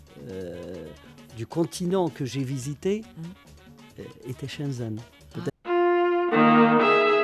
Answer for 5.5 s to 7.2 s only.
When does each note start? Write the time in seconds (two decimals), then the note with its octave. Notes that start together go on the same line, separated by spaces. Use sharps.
5.66 F4
6.31 D#3 A#3
6.80 G#4 E5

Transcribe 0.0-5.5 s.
euh, du continent que j'ai visité mm. euh, était Shenzhen. Peut-être